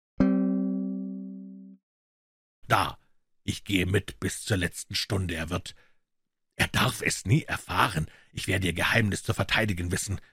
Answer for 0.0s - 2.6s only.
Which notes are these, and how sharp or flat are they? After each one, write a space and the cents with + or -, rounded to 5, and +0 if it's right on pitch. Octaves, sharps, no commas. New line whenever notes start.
G3 -30 C4 +0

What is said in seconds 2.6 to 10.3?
da. Ich gehe mit bis zur letzten Stunde. Er wird. Er darf es nie erfahren. Ich werde ihr Geheimnis zu verteidigen wissen,